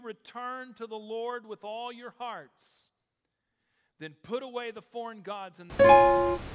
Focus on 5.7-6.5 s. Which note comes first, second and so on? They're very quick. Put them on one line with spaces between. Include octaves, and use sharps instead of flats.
C#5 F4 G#5